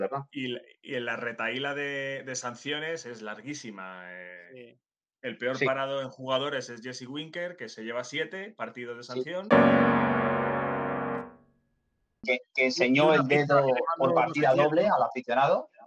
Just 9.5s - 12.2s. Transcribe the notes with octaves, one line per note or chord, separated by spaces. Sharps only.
C#2 F#2 A#3 B3 C#5 D5